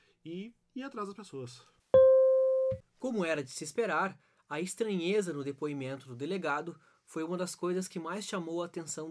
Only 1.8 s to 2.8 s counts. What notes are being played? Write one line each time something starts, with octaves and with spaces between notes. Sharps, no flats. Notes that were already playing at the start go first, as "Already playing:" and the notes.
C5